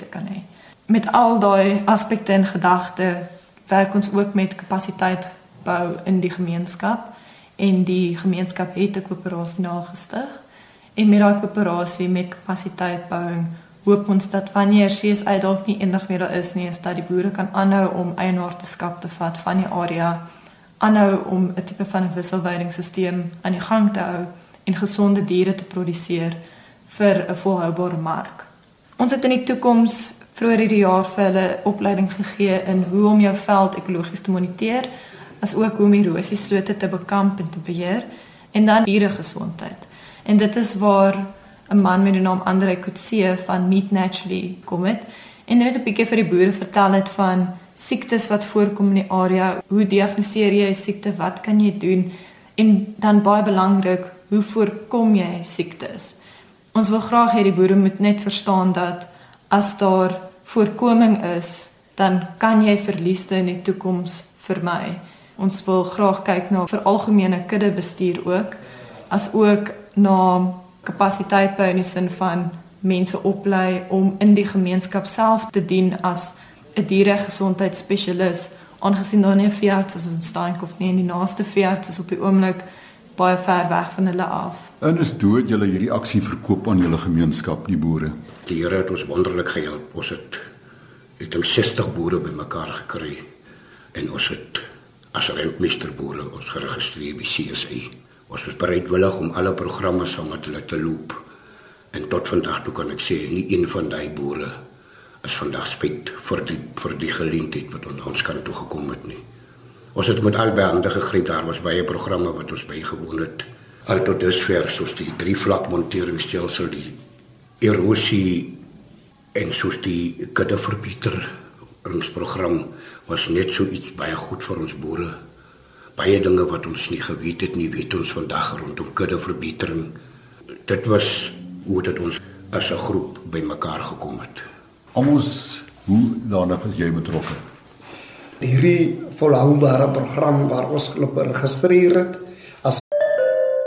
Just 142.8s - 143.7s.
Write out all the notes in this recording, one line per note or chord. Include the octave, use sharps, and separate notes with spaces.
D5
D#5
D5
C5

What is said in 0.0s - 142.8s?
te kan hê. Met al daai aspekte in gedagte werk ons ook met kapasiteit bou in die gemeenskap en die gemeenskap het 'n koöperasie nagestig en met daai koöperasie met kapasiteitbouing hoop ons dat wanneer CSI dalk nie eendag meer daar is nie, is dat die boere kan aanhou om eienaarskap te vat van die area, aanhou om 'n tipe van 'n wisselwydingstelsel aan die gang te hou en gesonde diere te produseer vir 'n volhoubare mark. Ons het in die toekoms vroeër hierdie jaar vir hulle opleiding gegee in hoe om jou veld ekologies te moniteer, asook hoe om erosie slote te bekamp en te beheer en dan diere gesondheid. En dit is waar 'n man met die naam Andre Kutse van Meat Naturally kom het en net 'n bietjie vir die boere vertel het van siektes wat voorkom in die area, hoe diagnoseer jy 'n siekte, wat kan jy doen en dan baie belangrik, hoe voorkom jy siektes? Ons wil graag hê die boere moet net verstaan dat as daar voorkoming is, dan kan jy verliese in die toekoms vermy. Ons wil graag kyk na vir algemene kudde bestuur ook as ook na kapasiteit by in die sin van mense oplei om in die gemeenskap self te dien as 'n dieregesondheidsspesialis aangesien daar nie veearts is in Steenkop nie en die naaste veearts is op die oomblik baie ver weg van hulle af. En is dood julle hierdie aksie verkoop aan julle gemeenskap die boere. Die Here het ons wonderlik gehelp. Ons het het ons 60 boere bymekaar gekry en ons het as rentmeester boere ons geregistreer by CSA Ons was bereidwillig om alle programme saam met hulle te loop. En tot vandag toe kan ek sê nie een van daai boere is vandag spyt vir die vir die geleentheid wat ons kan toe gekom het nie. Ons het met albei hande gegryp daar was baie programme wat ons bygewoon het. Al tot dusver soos die drie vlak monteringsstelsel die erosie en soos die kudde verbeter ons program was net so iets baie goed vir ons boere. Baie dinge wat ons nie geweet het nie, weet ons vandag rondom kudde verbetering. Dit was hoe dit ons as 'n groep bymekaar gekom het. Ons hoe daarna was jy betrokke? Hierdie volhoubare program waar ons geregistreer het as